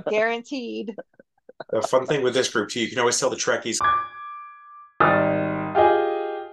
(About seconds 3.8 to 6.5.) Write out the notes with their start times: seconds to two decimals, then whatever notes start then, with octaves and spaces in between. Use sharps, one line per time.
3.81 D6 G#6
5.00 G#1 D#3 G3 D#6 F6 A6
5.75 F4 G4 G#4 D#5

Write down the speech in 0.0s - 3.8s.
guaranteed. The fun thing with this group too, you can always tell the Trekkies